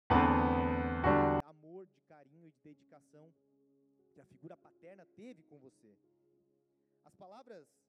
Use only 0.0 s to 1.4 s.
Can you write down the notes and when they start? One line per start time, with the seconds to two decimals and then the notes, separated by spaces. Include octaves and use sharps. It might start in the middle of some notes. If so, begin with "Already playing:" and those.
0.10 E2 D3 A3 B3 C4 B4
1.04 E2 D3 G3 F#4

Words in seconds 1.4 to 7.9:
amor, de carinho e de dedicação que a figura paterna teve com você. As palavras